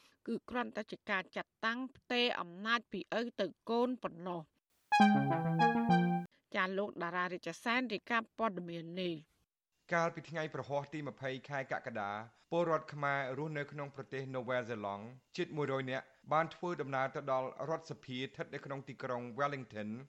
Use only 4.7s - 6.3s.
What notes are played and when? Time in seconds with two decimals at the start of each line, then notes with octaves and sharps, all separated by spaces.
4.92 G#5
5.00 G#3 G5
5.14 C#3
5.30 E3
5.45 E3
5.59 A#3 G#5
5.75 A#3
5.89 F3 G5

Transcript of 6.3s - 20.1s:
ចាលោកតារារាជសែនរាយការណ៍ព័ត៌មាននេះ កាលពីថ្ងៃប្រហោះទី20ខែកក្កដា ពលរដ្ឋខ្មែររស់នៅក្នុងប្រទេសនូវែលសេឡង់ ជិត100នាក់បានធ្វើដំណើរទៅដល់រដ្ឋសភាស្ថិតនៅក្នុងទីក្រុង Wellington